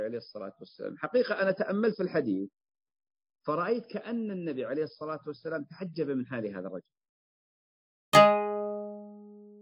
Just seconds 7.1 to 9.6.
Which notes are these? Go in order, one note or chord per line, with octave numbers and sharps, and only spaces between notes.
G#3 G#4 D#5